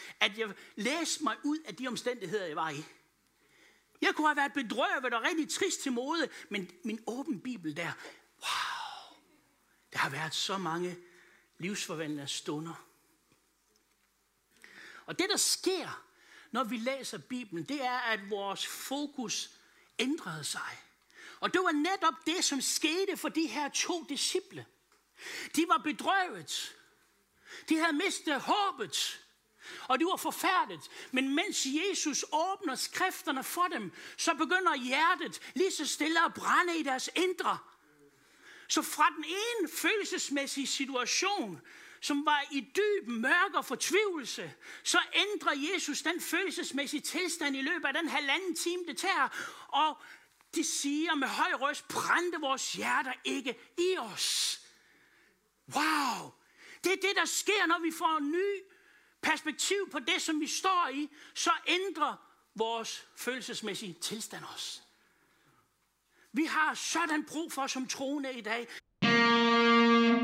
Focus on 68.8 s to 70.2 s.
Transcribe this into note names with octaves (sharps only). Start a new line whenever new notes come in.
A#3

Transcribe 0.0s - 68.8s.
at jeg læste mig ud af de omstændigheder, jeg var i. Jeg kunne have været bedrøvet og rigtig trist til mode, men min åben bibel der, wow, der har været så mange livsforvandlende stunder. Og det, der sker, når vi læser Bibelen, det er, at vores fokus ændrede sig. Og det var netop det, som skete for de her to disciple. De var bedrøvet. De havde mistet håbet. Og det var forfærdeligt. Men mens Jesus åbner skrifterne for dem, så begynder hjertet lige så stille at brænde i deres indre. Så fra den ene følelsesmæssige situation, som var i dyb mørk og fortvivlelse, så ændrer Jesus den følelsesmæssige tilstand i løbet af den halvanden time, det tager. Og de siger med høj røst, brændte vores hjerter ikke i os. Wow! Det er det, der sker, når vi får en ny perspektiv på det, som vi står i, så ændrer vores følelsesmæssige tilstand os. Vi har sådan brug for som troende i dag.